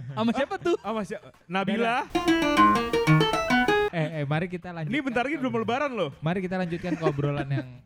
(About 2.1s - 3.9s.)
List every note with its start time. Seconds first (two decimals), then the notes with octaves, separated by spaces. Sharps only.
2.15 F4
2.28 E4
2.42 D4
2.57 G#2
2.75 A#3
2.93 A#4
3.07 D#3
3.20 A4
3.33 E5
3.50 B3
3.68 G#4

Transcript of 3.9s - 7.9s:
Eh, eh, mari kita lanjut. Ini bentar lagi mau lebaran loh. Mari kita lanjutkan ke obrolan yang